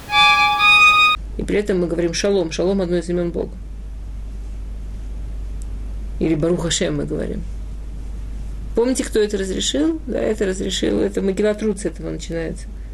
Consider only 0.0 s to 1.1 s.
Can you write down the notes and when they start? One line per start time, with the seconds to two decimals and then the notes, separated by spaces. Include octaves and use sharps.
0.10 G#5 D6
0.60 D#6